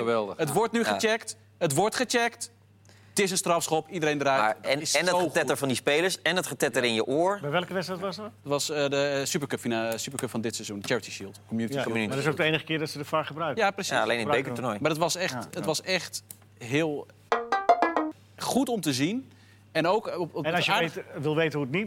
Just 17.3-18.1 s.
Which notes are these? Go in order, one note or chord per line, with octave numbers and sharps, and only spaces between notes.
A#3
G4
F5
E4
D#4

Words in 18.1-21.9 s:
goed om te zien. En ook op, op En als je het aardige- weet- wil weten hoe het niet